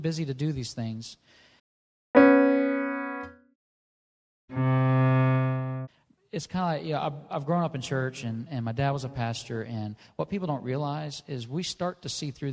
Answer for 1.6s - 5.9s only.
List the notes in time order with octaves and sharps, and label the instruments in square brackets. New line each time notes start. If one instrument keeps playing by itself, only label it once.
[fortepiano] B3 C#4
[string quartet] C3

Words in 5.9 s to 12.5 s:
It's kind of like, you know, I've, I've grown up in church, and, and my dad was a pastor, and what people don't realize is we start to see through